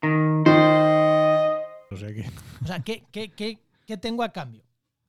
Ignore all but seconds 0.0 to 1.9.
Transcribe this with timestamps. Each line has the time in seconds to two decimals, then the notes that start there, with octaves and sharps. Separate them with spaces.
0.03 D#3
0.46 D#3 C5 D#5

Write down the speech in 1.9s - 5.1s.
O sea que. O sea, ¿qué, qué, qué- qué tengo a cambio?